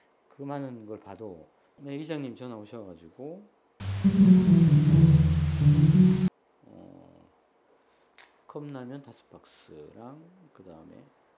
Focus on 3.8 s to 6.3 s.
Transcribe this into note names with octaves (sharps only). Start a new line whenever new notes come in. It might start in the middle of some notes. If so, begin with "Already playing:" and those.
Already playing: G2
G3
G3
F#3
E3
D3
E2 D3 E3
D3
E3
F#3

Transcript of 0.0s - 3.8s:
그 많은 걸 봐도 네, 이장님 전화 오셔가지고